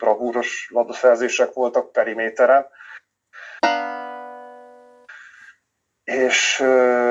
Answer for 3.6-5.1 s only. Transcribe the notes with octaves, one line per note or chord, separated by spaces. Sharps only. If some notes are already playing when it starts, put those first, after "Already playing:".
B3 D4 B4 F5 A#5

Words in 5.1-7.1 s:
És